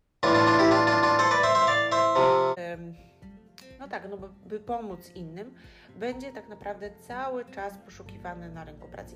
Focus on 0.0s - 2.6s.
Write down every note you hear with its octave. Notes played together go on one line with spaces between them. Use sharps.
A2 E3 D4 F4
D4 F4
D4 F4
E4 G4
D4 F4
D4 F4
D4 F4
A4 C5
B4 D5
C5 E5
C5 E5
D5 F5
C5 E5
C3 F3